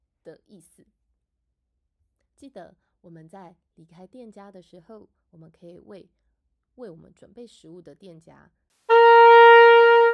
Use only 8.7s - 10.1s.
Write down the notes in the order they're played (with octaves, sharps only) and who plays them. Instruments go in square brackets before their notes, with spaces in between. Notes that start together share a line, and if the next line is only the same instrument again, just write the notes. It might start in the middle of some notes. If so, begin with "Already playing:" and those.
[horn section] A#4